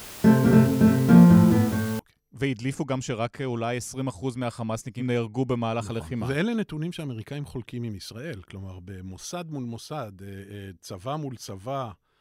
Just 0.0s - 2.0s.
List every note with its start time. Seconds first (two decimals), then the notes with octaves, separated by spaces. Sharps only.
0.24 C3 A3
0.44 C3 A#3
0.52 A3
0.67 C3
0.81 A3
0.87 C3
1.08 F3 A#3
1.30 A2
1.50 A2 B3
1.71 A2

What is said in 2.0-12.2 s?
והדליפו גם שרק אולי 20% מהחמאסניקים נהרגו במהלך נכון. הלחימה. ואלה נתונים שאמריקאים חולקים עם ישראל. כלומר, במוסד מול מוסד, אה, אה, צבא מול צבא,